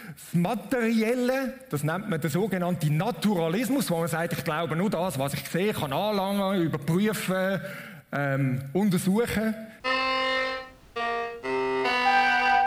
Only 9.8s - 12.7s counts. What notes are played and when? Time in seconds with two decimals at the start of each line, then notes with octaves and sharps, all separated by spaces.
9.85 C4
10.96 A#3
11.44 C3
11.85 B3
12.05 G5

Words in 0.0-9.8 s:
Das Materielle, das nennt man den sogenannten Naturalismus, wo man sagt, ich glaube nur das, was ich sehe, kann anlangen, überprüfen, ähm, untersuchen,